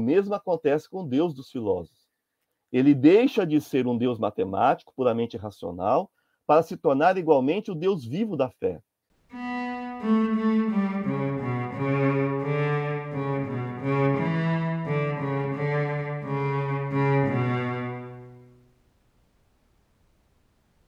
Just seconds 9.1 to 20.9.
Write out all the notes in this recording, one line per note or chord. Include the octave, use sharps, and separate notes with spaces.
B3
A3
A3
G3
C#3
B2
C#3
D3
C#3
B2
C#3
E3
D3
C#3
D3
C#3
C#3
B2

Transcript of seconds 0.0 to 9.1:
mesmo acontece com o Deus dos filósofos. Ele deixa de ser um Deus matemático, puramente racional, para se tornar igualmente o Deus vivo da fé.